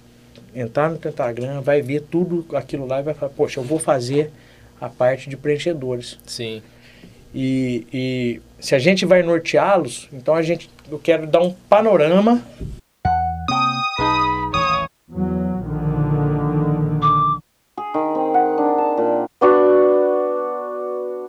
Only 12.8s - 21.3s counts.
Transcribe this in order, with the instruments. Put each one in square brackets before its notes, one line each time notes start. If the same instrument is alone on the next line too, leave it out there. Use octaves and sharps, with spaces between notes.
[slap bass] E2 [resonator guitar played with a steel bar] F#5
[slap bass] C3 A#3 C4 [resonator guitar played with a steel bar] C#5 G5 [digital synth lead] D#6
[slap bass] B1 [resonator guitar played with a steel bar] D#4 G#4 B4 [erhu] B5
[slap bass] D#1 A1 E3 [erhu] C#5 [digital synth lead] D#6
[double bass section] E2 F#3
A#1 D3 D#3
[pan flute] D6
[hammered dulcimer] G#4
D#3
C4
F#5
D4
A5
A#2
[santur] B3 D4 F#4